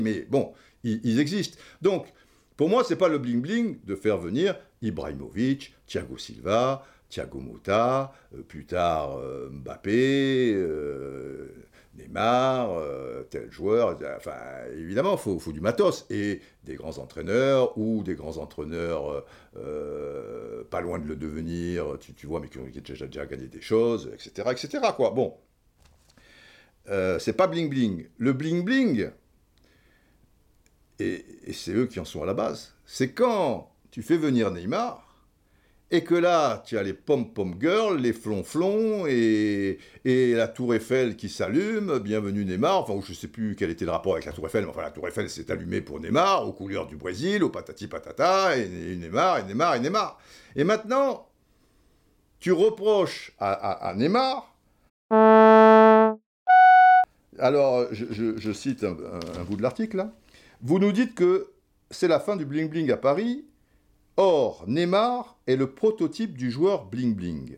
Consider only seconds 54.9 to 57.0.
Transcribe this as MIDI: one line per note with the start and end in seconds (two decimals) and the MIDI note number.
55.12 56.10 57
56.49 57.00 78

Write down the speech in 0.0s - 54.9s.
mais bon, ils, ils existent. Donc, pour moi, c'est pas le bling-bling de faire venir Ibrahimovic, Thiago Silva, Thiago Motta, euh, plus tard euh, Mbappé, euh, Neymar, tel joueur. Enfin, évidemment, il faut, du matos. Et des grands entraîneurs ou des grands entraîneurs pas loin de le devenir, tu, vois, mais qui ont déjà, gagné des choses, etc. etc. Quoi. Bon. c'est pas bling-bling. Le bling-bling, et, et c'est eux qui en sont à la base, c'est quand tu fais venir Neymar et que là, tu as les pom-pom girls, les flonflons et, et la tour Eiffel qui s'allume, bienvenue Neymar, enfin, je ne sais plus quel était le rapport avec la tour Eiffel, mais enfin, la tour Eiffel s'est allumée pour Neymar, aux couleurs du Brésil, au patati patata, et, Neymar, et Neymar, et Neymar. Et maintenant, tu reproches à, Neymar,